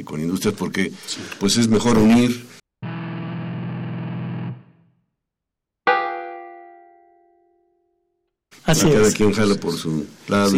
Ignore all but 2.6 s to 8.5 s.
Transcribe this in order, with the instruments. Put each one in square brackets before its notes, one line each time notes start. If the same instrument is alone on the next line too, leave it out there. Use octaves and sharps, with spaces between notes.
[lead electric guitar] B1 E3
[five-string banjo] F4 G4 G#4 B4